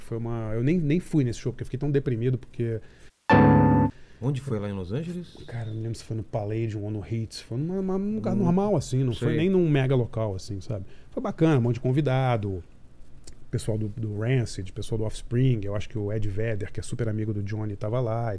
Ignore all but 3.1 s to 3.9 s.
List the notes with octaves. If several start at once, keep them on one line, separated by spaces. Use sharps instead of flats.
D2 G#2 B3 C#4 A5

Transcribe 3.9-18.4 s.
Onde foi lá em Los Angeles? Cara, não lembro se foi no Palladium ou no Hits. Foi num lugar normal, assim. Não foi sei. nem num mega local, assim, sabe? Foi bacana, um monte de convidado. Pessoal do, do Rancid, pessoal do Offspring. Eu acho que o Ed Vedder, que é super amigo do Johnny, tava lá e